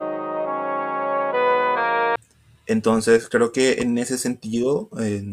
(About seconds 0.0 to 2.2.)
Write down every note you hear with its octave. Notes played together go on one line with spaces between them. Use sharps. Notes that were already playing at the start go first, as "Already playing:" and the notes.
Already playing: G#2 D#3 F#3 D#4 D#5
C#4 C#5
B3 B4
A#3 A#4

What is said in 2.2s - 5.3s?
Entonces, creo que en ese sentido,